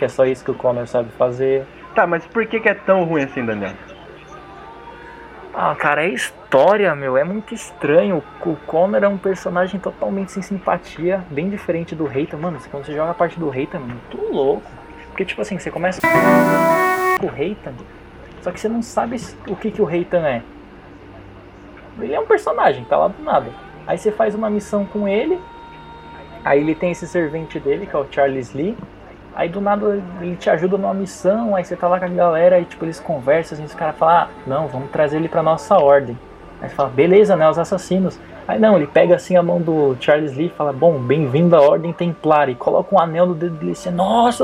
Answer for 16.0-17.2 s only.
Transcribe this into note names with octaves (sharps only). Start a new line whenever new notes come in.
E4
E3 G3 B3 D4 F#4
E4
F#4
F#4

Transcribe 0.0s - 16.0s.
é só isso que o Connor sabe fazer. Tá, mas por que, que é tão ruim assim, Daniel? Ah, cara, é história, meu. É muito estranho. O Connor é um personagem totalmente sem simpatia, bem diferente do Reitan. Mano, quando você joga a parte do Reitan, é muito louco. Porque, tipo assim, você começa